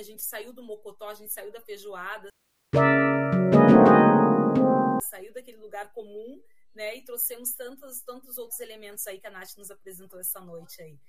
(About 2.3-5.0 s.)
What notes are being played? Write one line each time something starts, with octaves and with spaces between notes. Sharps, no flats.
C#3 A#4 D5 E5
F#3
D3 G#3 A#3 G#4 B4 D#5
A3 A#3 C4 D#4 F#4
G#4 D#5
C4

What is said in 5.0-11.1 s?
saiu daquele lugar comum né? E trouxemos tantos, tantos outros elementos aí que a Nath nos apresentou essa noite aí,